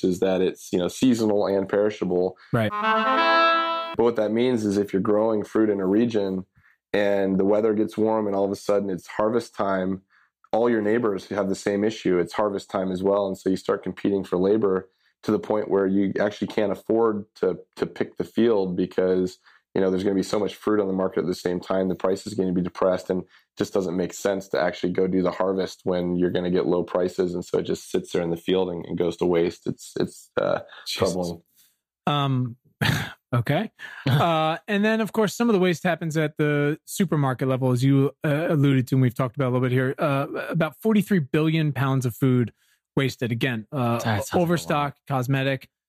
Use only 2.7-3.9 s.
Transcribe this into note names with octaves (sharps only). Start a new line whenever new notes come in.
G#3
A3
A3
C4
E4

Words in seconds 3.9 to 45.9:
But what that means is if you're growing fruit in a region and the weather gets warm, and all of a sudden it's harvest time, all your neighbors have the same issue. It's harvest time as well, and so you start competing for labor to the point where you actually can't afford to to pick the field because you know there's going to be so much fruit on the market at the same time. The price is going to be depressed and it just doesn't make sense to actually go do the harvest when you're going to get low prices. And so it just sits there in the field and, and goes to waste. It's it's uh, troubling. Um, okay. uh, and then, of course, some of the waste happens at the supermarket level, as you uh, alluded to, and we've talked about a little bit here. Uh, about 43 billion pounds of food wasted. Again, uh, That's a lot. overstock, cosmetic,